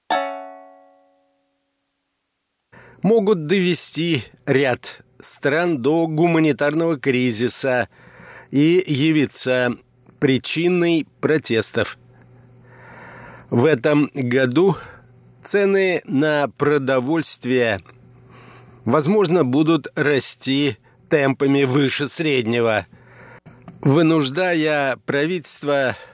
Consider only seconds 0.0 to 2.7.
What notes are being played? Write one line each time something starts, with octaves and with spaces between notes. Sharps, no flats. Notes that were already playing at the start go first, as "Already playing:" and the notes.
C#4 E5 F#5 A5